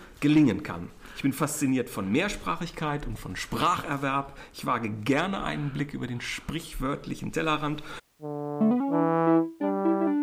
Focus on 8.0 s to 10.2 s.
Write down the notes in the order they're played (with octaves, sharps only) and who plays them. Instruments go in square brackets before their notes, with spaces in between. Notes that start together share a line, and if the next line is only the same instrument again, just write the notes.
[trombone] D3
[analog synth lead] A3
B3
C#4
[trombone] E3 [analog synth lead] D4
[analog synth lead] E4
[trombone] G3 [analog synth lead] D4
[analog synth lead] E4
E4
D4